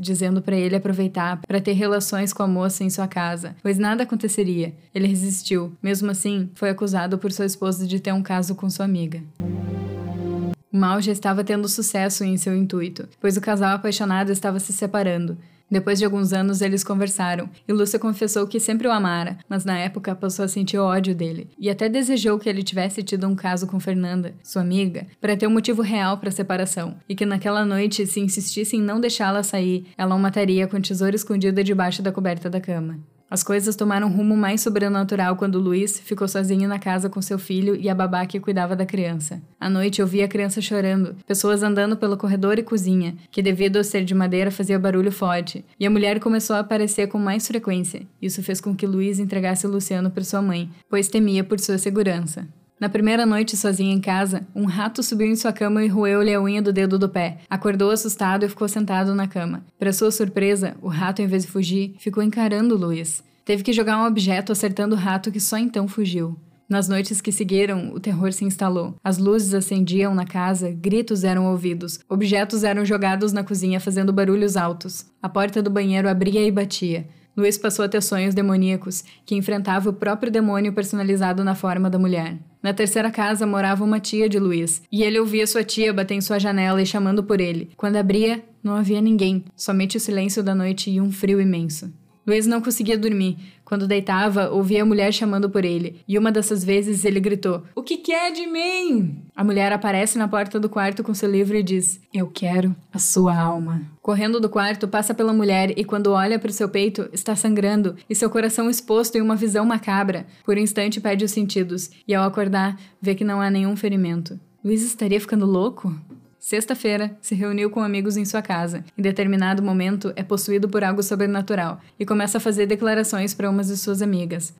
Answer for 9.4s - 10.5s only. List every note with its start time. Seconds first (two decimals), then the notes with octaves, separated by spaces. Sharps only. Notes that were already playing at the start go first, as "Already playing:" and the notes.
Already playing: G2 F3
9.50 G4
9.90 G2 F3 F4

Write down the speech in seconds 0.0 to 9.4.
dizendo para ele aproveitar para ter relações com a moça em sua casa, pois nada aconteceria. Ele resistiu. Mesmo assim, foi acusado por sua esposa de ter um caso com sua amiga.